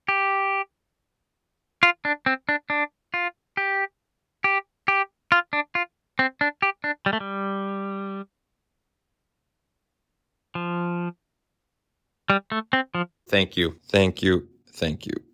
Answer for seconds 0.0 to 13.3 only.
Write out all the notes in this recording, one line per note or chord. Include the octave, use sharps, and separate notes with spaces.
G4
F4
D4
C4
D4
D4
F4
G4
G4
G4
F4
D4
F4
C4
D4
G4
D4
G3
A3
G3
F3
G3
A3
C4
F3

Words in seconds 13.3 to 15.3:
Thank you. Thank you. Thank you.